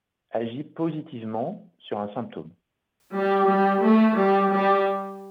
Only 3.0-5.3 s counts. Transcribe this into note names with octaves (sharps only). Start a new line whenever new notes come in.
G3
G3
A3
G3
G3